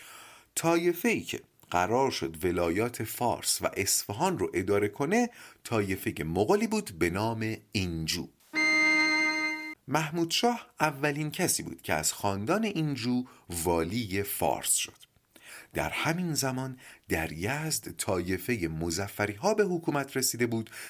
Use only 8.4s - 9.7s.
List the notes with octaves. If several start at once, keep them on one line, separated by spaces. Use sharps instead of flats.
D#4 C7